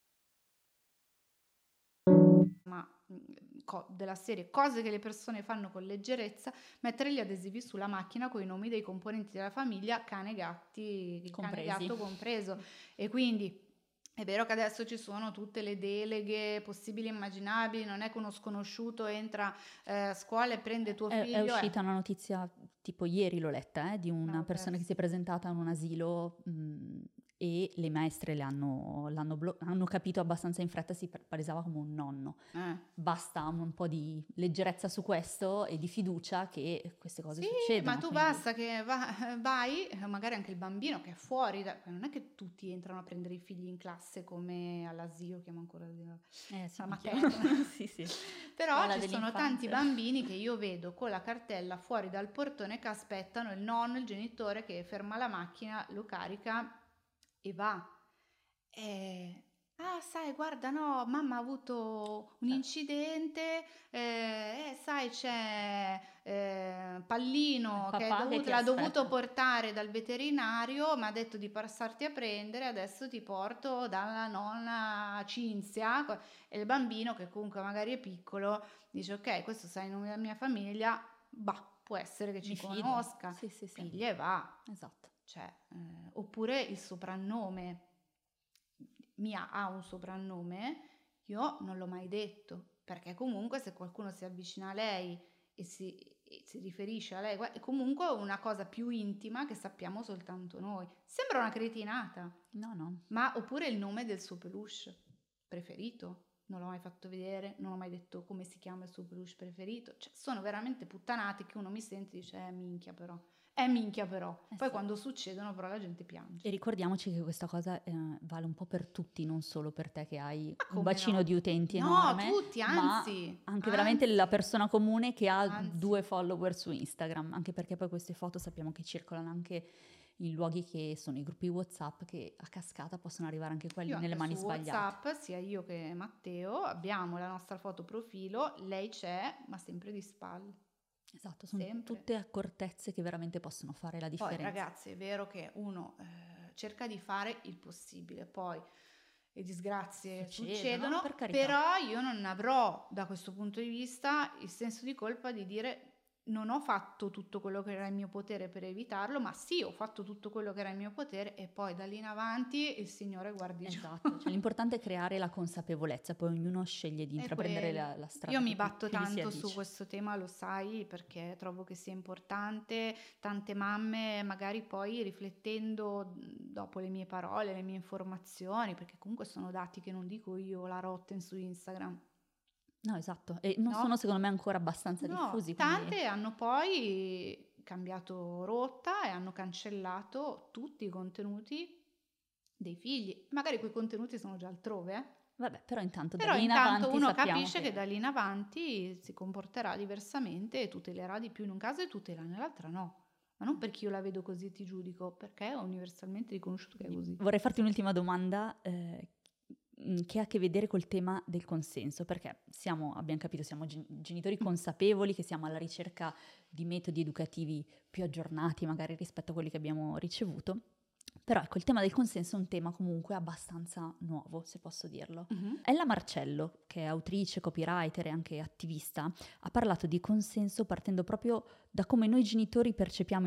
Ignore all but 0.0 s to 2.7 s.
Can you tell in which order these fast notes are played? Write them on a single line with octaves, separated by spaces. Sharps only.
F#3 D4 E3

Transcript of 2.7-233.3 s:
ma co- della serie cose che le persone fanno con leggerezza, mettere gli adesivi sulla macchina con i nomi dei componenti della famiglia, cane, gatti, cane, Compresi. gatto compreso. E quindi è vero che adesso ci sono tutte le deleghe possibili e immaginabili, non è che uno sconosciuto entra eh, a scuola e prende tuo figlio. è eh. uscita una notizia, tipo ieri l'ho letta, eh, di una ok. persona che si è presentata in un asilo mh, e le maestre le hanno, l'hanno blo- hanno capito abbastanza in fretta, si palesava come un nonno. Eh. Basta un po' di leggerezza su questo e di fiducia che queste cose Sì, succedono. ma tu quindi- basta che va- vai, eh, magari anche il bambino che è fuori, da- non è che tutti entrano a prendere i figli in classe come all'asilo, chiamo ancora Eh, sì, sì, sì. Però Scuola ci sono tanti bambini che io vedo con la cartella fuori dal portone che aspettano il nonno, il genitore che ferma la macchina, lo carica e va. E, ah, sai, guarda, no, mamma ha avuto un Eh. incidente, eh, eh, sai, c'è eh, Pallino che, che dovuto- ti l'ha dovuto portare dal veterinario, mi ha detto di passarti a prendere, adesso ti porto dalla nonna Cinzia. E il bambino, che comunque magari è piccolo, dice: Ok, questo sai il nome della mia famiglia, bah, può essere che ci Mi conosca. Sì, sì, sì. Piglia e va. Esatto. Cioè, eh, oppure il soprannome. Mia ha un soprannome, io non l'ho mai detto, perché comunque se qualcuno si avvicina a lei e si, e si riferisce a lei, è comunque una cosa più intima che sappiamo soltanto noi. Sembra una cretinata, No, no. ma oppure il nome del suo peluche preferito. Non l'ho mai fatto vedere, non ho mai detto come si chiama il suo peluche preferito. Cioè, sono veramente puttanate che uno mi sente e dice, eh minchia però, eh minchia però. Eh Poi sì. quando succedono però la gente piange. E ricordiamoci che questa cosa eh, vale un po' per tutti, non solo per te che hai un bacino no? di utenti No, enorme. tutti, ma anzi, anche veramente anzi. la persona comune che ha Anzi. due follower su Instagram, anche perché poi queste foto sappiamo che circolano anche in luoghi che sono i gruppi WhatsApp che a cascata possono arrivare anche quelli Io nelle anche mani sbagliate. WhatsApp, sia io che Matteo, abbiamo la nostra foto profilo, lei c'è, ma sempre di spalle. Esatto, sono Sempre. tutte accortezze che veramente possono fare la Poi differenza. ragazzi, è vero che uno eh, cerca di fare il possibile, poi le disgrazie Succedono, succedono, per però io non avrò da questo punto di vista il senso di colpa di dire non ho fatto tutto quello che era in mio potere per evitarlo, ma sì, ho fatto tutto quello che era in mio potere e poi da lì in avanti il Signore guardi. Esatto, cioè, l'importante è creare la consapevolezza, poi ognuno sceglie di intraprendere la, la strada. Io mi batto tanto su questo tema, lo sai, perché trovo che sia importante. Tante mamme, magari poi riflettendo dopo le mie parole, le mie informazioni, perché comunque sono dati che non dico io la rotten su Instagram. No, esatto, e non No. sono secondo me ancora abbastanza No, diffusi. quindi- tante hanno poi cambiato rotta e hanno cancellato tutti i contenuti dei figli. Magari quei contenuti sono già altrove, eh? Vabbè, però intanto Però da lì in intanto avanti uno capisce che... da lì in avanti si comporterà diversamente e tutelerà di più in un caso e tutela nell'altra no. Ma non perché io la vedo così e ti giudico, perché è universalmente riconosciuto che è così. Vorrei farti un'ultima domanda. eh, che ha a che vedere col tema del consenso, perché siamo, abbiamo capito, siamo genitori consapevoli che siamo alla ricerca di metodi educativi più aggiornati magari rispetto a quelli che abbiamo ricevuto però ecco, il tema del consenso è un tema comunque abbastanza nuovo, se posso dirlo. Uh-huh. Ella Marcello, che è autrice, copywriter e anche attivista, ha parlato di consenso partendo proprio da come noi genitori percepiamo